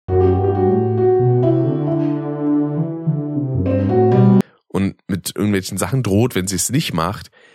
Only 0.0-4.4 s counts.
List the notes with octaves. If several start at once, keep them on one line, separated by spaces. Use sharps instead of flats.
F#2 F#4
G4
F#4
G2
G4
F#4
A2
F#4
B2
C3 E4
D3
E4
E3
D3
C3
F#2
G2 C4
A2 F#4
B2 G3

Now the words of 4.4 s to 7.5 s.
und mit irgendwelchen Sachen droht, wenn sie es nicht macht,